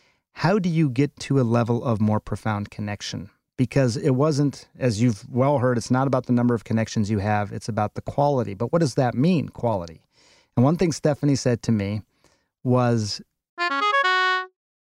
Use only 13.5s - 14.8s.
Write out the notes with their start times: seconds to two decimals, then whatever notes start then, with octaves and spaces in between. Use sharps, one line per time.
13.59 F4
13.70 C#4
13.81 G#4
13.92 C#5
14.04 F#4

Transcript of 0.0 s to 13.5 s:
how do you get to a level of more profound connection? Because it wasn't, as you've well heard, it's not about the number of connections you have, it's about the quality. But what does that mean, quality? And one thing Stephanie said to me was